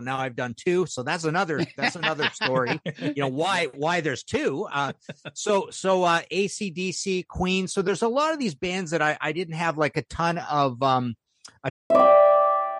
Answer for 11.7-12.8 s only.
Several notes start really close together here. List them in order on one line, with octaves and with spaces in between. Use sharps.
E5 D5 G5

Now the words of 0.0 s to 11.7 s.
now I've done two. So that's another, that's another story. you know, why, why there's two. Uh, so, so, uh, ACDC, Queen. So there's a lot of these bands that I, I didn't have like a ton of, um, a